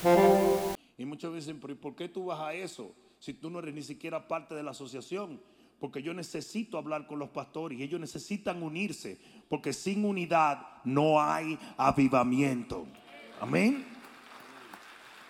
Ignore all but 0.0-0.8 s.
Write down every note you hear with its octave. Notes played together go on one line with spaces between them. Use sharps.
F3
G3